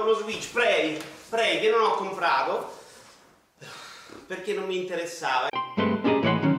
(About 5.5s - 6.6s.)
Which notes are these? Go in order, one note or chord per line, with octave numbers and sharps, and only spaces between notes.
G5 C6
G2 G#3 A3 C4 B4 C6
C#4 D4 G4 G#4 D#5 A#5
A2 E3 C#5 D5 F#5 C6
D#3 F#3 C#4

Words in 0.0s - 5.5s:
lo Switch. Prey Prey che non ho comprato perché non mi interessava,